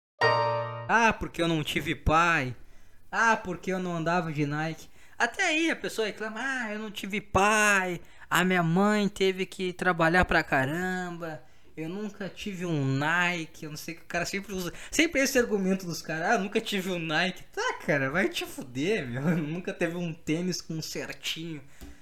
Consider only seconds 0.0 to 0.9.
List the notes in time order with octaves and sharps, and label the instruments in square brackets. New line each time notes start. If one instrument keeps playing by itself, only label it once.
[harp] A#2 C6 G6 [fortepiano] A4 A#4 D#5 [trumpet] D5 [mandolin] A#5